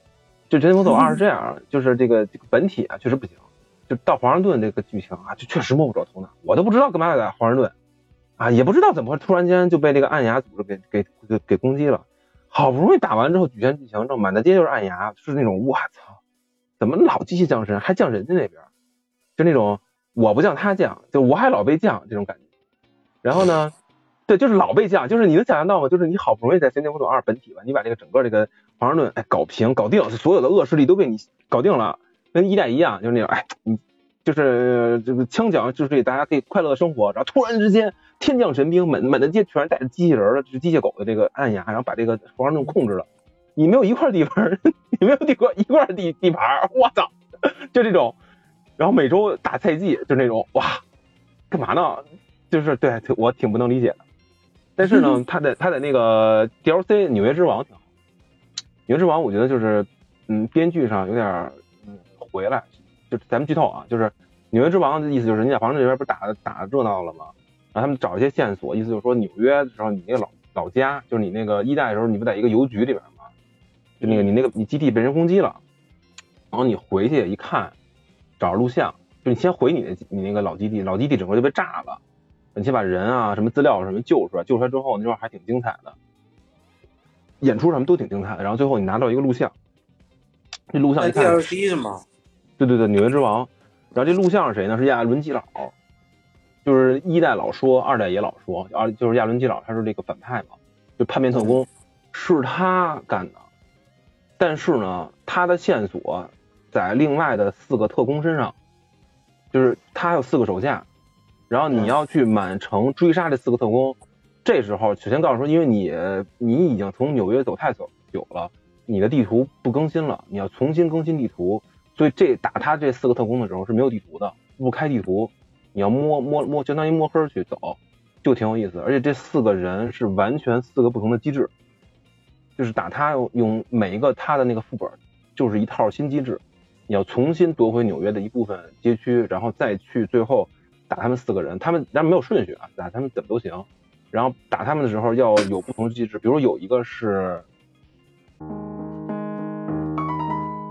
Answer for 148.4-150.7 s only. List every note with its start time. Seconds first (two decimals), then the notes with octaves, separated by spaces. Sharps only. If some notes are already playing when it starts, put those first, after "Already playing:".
Already playing: D#2
148.50 G#3
148.79 D#3
149.09 G#3
149.38 D#3
149.68 D#2
149.98 D#3 C#6
150.09 B5
150.19 A#5
150.28 G#3 B5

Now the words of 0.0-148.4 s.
就《绝境封锁二》是这样，就是这个这个本体啊确实不行，就到华盛顿这个剧情啊，就确实摸不着头脑，我都不知道干嘛要在华盛顿。啊，也不知道怎么会突然间就被这个暗牙组织给给给给攻击了，好不容易打完之后主线剧情，这满大街就是暗牙，是那种我操，怎么老机器降神还降人家那边，就那种我不降他降，就我还老被降这种感觉。然后呢，对，就是老被降，就是你能想象到吗？就是你好不容易在《仙剑奇侠二》本体吧，你把这个整个这个华盛顿哎搞平搞定，所有的恶势力都被你搞定了，跟一代一样，就是那种哎你就是这个枪奖就是大家可以快乐的生活，然后突然之间。天降神兵，满满大街全是带着机器人的，就是机械狗的这个暗牙，然后把这个皇上弄控制了。你没有一块地盘，你没有地块一块地地盘，我操，就这种。然后每周打赛季，就那种哇，干嘛呢？就是对我挺不能理解的。但是呢， 他在他在那个 DLC《纽约之王》挺好，《纽约之王》我觉得就是嗯，编剧上有点嗯回来，就咱们剧透啊，就是《纽约之王》的意思就是你在华盛顿这边不是打打热闹了吗？然后他们找一些线索，意思就是说纽约的时候，你那个老老家，就是你那个一代的时候，你不在一个邮局里边吗？就那个你那个你基地被人攻击了，然后你回去一看，找着录像，就你先回你的你那个老基地，老基地整个就被炸了，你先把人啊什么资料什么救出来，救出来之后那时候还挺精彩的，演出什么都挺精彩的，然后最后你拿到一个录像，这录像一看是吗？对对对，纽约之王，然后这录像是谁呢？是亚伦基老。就是一代老说，二代也老说，啊就是亚伦基老，他是这个反派嘛，就叛变特工，是他干的。但是呢，他的线索在另外的四个特工身上，就是他有四个手下，然后你要去满城追杀这四个特工。这时候首先告诉说，因为你你已经从纽约走太久久了，你的地图不更新了，你要重新更新地图，所以这打他这四个特工的时候是没有地图的，不开地图。你要摸摸摸，相当于摸黑去走，就挺有意思。而且这四个人是完全四个不同的机制，就是打他用每一个他的那个副本，就是一套新机制。你要重新夺回纽约的一部分街区，然后再去最后打他们四个人。他们但没有顺序啊，打他们怎么都行。然后打他们的时候要有不同的机制，比如有一个是